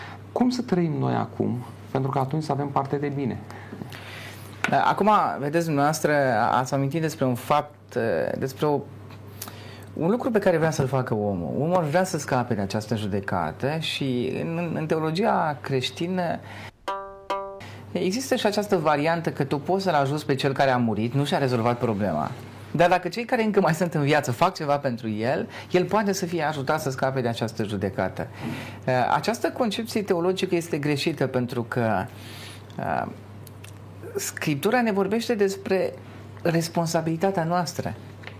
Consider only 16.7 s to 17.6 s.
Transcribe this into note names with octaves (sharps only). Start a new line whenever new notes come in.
G3
G3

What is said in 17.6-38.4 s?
există și această variantă că tu poți să-l ajuți pe cel care a murit, nu și-a rezolvat problema. Dar dacă cei care încă mai sunt în viață fac ceva pentru el, el poate să fie ajutat să scape de această judecată. Această concepție teologică este greșită pentru că Scriptura ne vorbește despre responsabilitatea noastră.